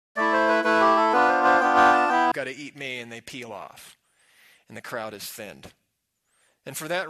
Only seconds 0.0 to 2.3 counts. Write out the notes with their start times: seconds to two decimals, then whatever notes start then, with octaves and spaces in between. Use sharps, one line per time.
0.16 A3 E4 D5
0.32 C5
0.48 B4
0.64 A3 E4 B4
0.81 G4
0.96 A4
1.13 B3 D4 F4 B4
1.28 C5
1.44 C5
1.60 B3 D4 F4 G5
1.77 G5
1.93 A5
2.09 B3 E4 G5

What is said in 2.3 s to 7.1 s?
got to eat me. And they peel off. And the crowd is thinned. And for that